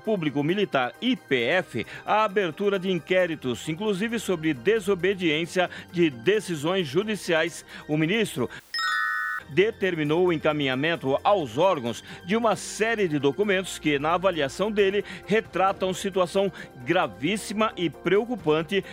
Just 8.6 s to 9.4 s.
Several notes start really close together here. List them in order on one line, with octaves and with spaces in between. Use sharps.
A#6 E6 F#6 D#6 A6